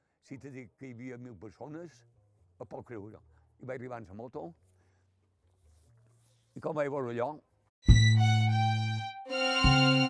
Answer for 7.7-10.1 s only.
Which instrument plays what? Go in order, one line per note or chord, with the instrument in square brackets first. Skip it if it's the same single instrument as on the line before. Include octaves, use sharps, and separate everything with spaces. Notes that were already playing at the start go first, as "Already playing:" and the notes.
[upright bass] A2 A3 [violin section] B6
[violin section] F#5
G5
C4 F#5 F6
[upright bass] C#3